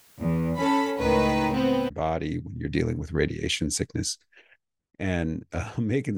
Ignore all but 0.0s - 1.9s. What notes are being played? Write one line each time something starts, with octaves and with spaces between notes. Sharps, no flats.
E2
C#4 A4 B5
C#2 A2 D#3 B4
B3 C4